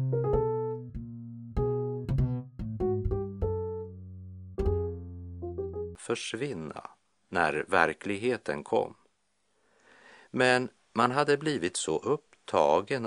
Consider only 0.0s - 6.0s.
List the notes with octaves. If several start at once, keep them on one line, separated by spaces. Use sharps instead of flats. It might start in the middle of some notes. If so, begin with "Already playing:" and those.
Already playing: C3
A#4
G#4
B2 A4
A#2
B2 G#4
C3
B2
A2
G#2 F#4
G#2
G2 G4
F#2 A4
F#2 G4
F2 G#4
F4
G4
G#4